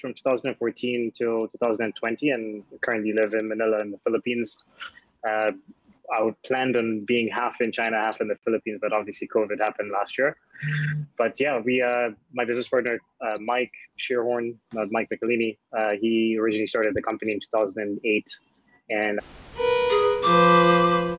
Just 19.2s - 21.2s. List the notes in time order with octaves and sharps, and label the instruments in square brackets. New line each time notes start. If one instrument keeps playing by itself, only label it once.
[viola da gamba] A#4 B4
[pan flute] G#4
[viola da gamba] F3 B4 C5 [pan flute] D6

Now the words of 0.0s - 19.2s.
from 2014 till 2020, and currently live in Manila in the Philippines. Uh, I would planned on being half in China, half in the Philippines, but obviously COVID happened last year. But yeah, we, uh, my business partner, uh, Mike Shearhorn, not Mike Michelini, uh, he originally started the company in 2008 and